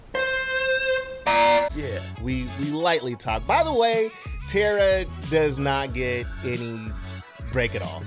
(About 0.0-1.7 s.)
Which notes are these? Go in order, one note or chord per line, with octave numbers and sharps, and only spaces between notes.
C5
D5 A#5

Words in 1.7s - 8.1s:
Yeah. We we lightly talk. By the way, Tara does not get any break at all.